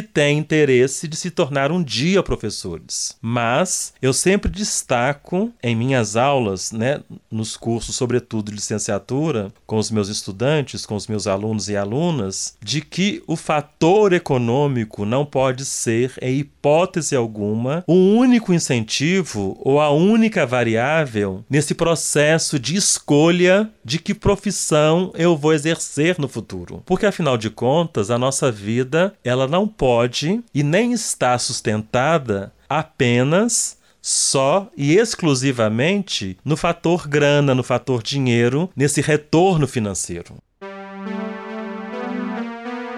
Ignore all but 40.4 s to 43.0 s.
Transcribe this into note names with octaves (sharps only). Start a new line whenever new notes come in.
G3
A3
A3
B3
A#3
B3